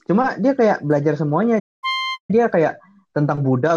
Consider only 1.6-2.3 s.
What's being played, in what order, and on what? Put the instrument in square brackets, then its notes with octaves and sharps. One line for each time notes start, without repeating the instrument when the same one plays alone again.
[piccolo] C6